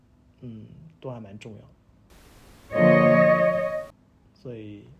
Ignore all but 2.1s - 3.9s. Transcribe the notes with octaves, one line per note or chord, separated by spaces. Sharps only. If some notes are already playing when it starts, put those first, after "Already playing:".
D3 F3 A#3 C#5 D#5